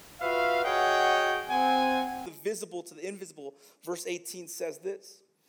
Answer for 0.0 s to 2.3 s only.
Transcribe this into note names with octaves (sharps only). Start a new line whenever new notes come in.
F4 F#4 B4 E5 F5
F#4 G#4 C#5 D#5 F#5 G5
C4 F#5 G#5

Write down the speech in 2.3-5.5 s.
the visible to the invisible. Verse 18 says this